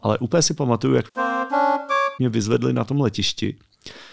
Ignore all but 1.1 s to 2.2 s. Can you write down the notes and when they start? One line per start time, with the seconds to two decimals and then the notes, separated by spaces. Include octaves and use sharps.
1.17 A#3 C4 C5
1.51 C#4 D4
1.90 C#5 D6